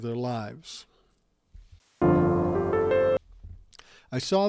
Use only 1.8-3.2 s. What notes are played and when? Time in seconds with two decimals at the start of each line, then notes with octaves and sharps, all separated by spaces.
2.01 G1 F2 D3 F3 F4
2.55 G4
2.73 A4
2.91 C5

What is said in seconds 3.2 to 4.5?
I saw